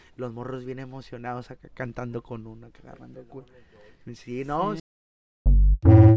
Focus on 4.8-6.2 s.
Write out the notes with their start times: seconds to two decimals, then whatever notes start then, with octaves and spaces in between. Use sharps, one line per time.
5.46 G1
5.85 F#2 A2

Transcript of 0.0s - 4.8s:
Los morros bien emocionados acá cantando con una, que agarrando culo. Sí, no, Sí.